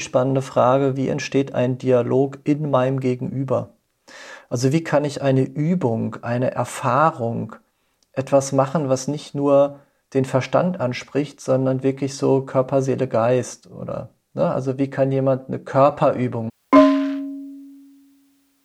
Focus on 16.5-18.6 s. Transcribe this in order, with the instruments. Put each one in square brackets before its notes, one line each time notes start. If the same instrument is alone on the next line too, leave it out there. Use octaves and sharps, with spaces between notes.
[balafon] C#4 D#5